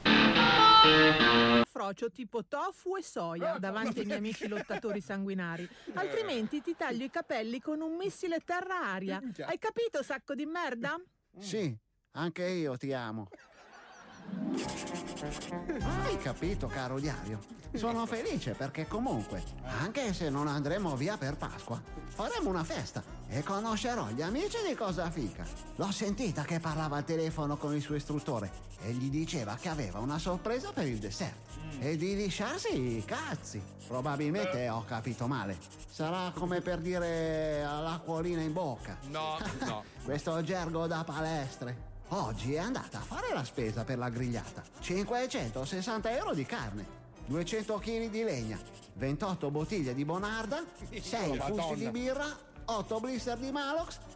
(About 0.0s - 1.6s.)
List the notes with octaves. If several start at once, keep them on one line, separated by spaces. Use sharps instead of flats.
D2 A2
E3 A#4
A4
D#3
A#2